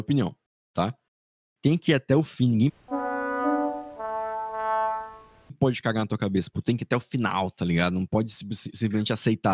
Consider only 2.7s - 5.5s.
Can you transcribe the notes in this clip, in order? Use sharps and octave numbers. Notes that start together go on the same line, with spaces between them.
B3 C#4
D4
A3
A3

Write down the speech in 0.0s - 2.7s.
opinião, tá? Tem que ir até o fim, ninguém